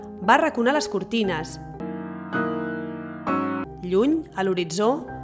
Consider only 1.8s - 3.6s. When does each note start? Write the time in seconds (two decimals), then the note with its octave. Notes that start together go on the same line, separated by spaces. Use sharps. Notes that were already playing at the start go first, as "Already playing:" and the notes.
Already playing: F#2 D#3 A#3 E4
2.33 F#2 D#3 A#3 E4 D#6 F#6
3.27 G#2 F#3 C#4 C#6 E6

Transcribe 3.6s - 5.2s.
Lluny, a l'horitzó,